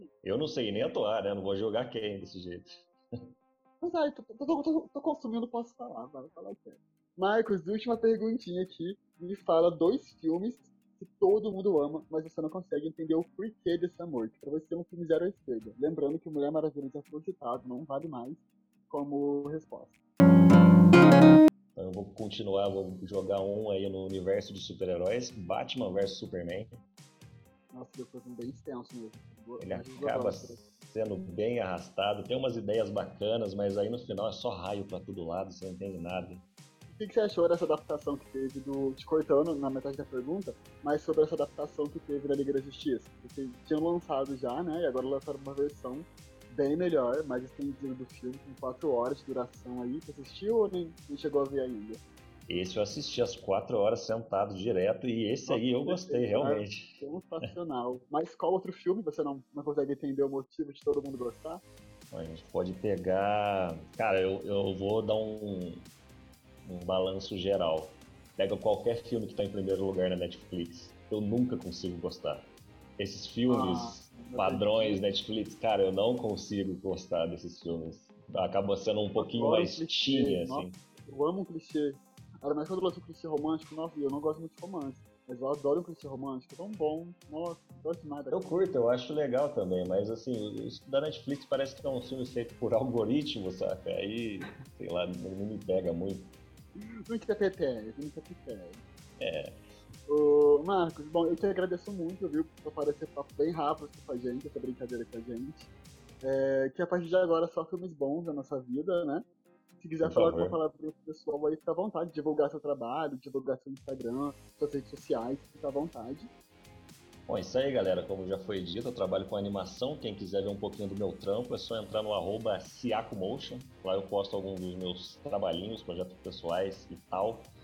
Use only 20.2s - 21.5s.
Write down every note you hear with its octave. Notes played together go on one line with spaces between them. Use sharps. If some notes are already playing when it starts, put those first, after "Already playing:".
Already playing: G2 F3 C#4
G2 F3
C#2 C#3 F3 F4
D#4
C#4
D#4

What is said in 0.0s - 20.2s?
eu não sei nem atuar, né, não vou jogar quem desse jeito. Mas ai, tô, tô, tô- tô- consumindo, posso falar, vai falar sério. Marcos, última perguntinha aqui. Me fala dois filmes que todo mundo ama, mas você não consegue entender o porquê desse amor. Que pra você é um filme zero à esquerda. Lembrando que Mulher Maravilha já foi citado, não vale mais como resposta.